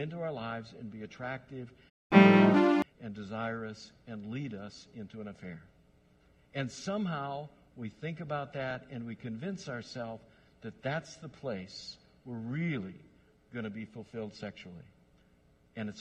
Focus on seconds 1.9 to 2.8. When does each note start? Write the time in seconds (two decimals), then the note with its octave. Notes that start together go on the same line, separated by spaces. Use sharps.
2.12 A2 F3 G3 A3 D#4
2.52 G3 D4 F4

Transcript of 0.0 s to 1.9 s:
into our lives and be attractive